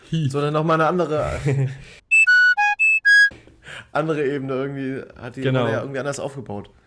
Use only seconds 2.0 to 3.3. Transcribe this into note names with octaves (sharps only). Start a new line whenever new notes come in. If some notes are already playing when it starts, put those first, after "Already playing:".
E7
F#6
G#5
E7
G#6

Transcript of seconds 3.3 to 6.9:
andere Ebene irgendwie, hat die genau. ja irgendwie anders aufgebaut.